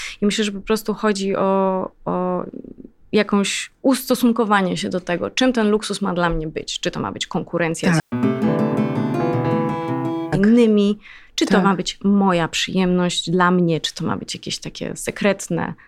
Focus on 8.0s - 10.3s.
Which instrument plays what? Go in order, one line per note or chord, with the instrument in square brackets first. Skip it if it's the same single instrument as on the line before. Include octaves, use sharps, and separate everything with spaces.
[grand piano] B2
[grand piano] C3 [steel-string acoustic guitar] A3
[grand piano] E3 [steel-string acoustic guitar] A3
[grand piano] D3
[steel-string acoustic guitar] A3
[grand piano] C3
[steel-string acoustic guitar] A3
[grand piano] B2 [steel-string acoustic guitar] D4
[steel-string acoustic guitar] F4
[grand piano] E3
[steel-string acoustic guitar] B2
[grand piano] E3
[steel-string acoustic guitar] A3
[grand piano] E3 [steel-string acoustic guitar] E4
[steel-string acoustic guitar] C3
E4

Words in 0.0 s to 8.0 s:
i myślę, że po prostu chodzi o, o jakąś ustosunkowanie się do tego, czym ten luksus ma dla mnie być. Czy to ma być konkurencja tak.